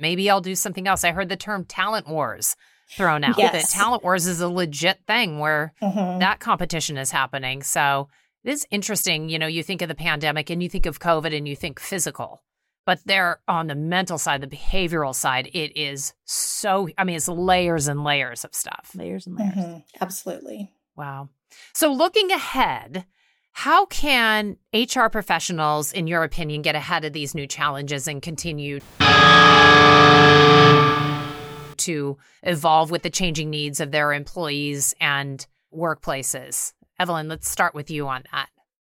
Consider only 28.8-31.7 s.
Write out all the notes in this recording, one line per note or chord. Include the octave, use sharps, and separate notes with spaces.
D3 G#4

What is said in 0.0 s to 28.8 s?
Maybe I'll do something else. I heard the term talent wars thrown out. Yes. That talent wars is a legit thing where mm-hmm. that competition is happening. So it is interesting. You know, you think of the pandemic and you think of COVID and you think physical. But there on the mental side, the behavioral side, it is so, I mean, it's layers and layers of stuff. Layers and layers. Mm-hmm. Absolutely. Wow. So looking ahead, how can HR professionals, in your opinion, get ahead of these new challenges and continue